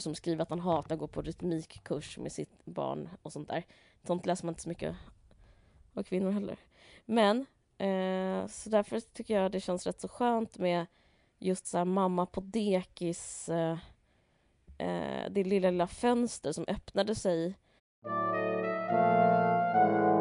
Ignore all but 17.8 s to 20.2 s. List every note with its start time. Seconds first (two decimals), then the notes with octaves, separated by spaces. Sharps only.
18.04 A2 F#3 A3 D5
18.32 D#5
18.61 E5
18.88 A#2 F3 A3 F5
19.72 A2 E3 G#3 F#5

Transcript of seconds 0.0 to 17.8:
som skriver att han hatar att gå på rytmikkurs med sitt barn och sånt där. Sånt läser man inte så mycket av kvinnor heller. Men Eh, så därför tycker jag det känns rätt så skönt med just så här mamma på dekis, eh, eh, det lilla, lilla fönster som öppnade sig